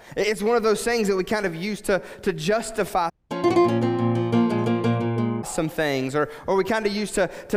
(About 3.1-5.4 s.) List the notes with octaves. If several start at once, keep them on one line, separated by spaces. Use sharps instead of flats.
F3 C#4
F4
F3 F#4
F4
A#2 C#4
F3 C4
A#2
F3
F3 A#3
A#2 G#3
F3 A#3
A#2 A#3
A#2
G#3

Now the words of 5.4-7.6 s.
some things or, or we kind of use to, to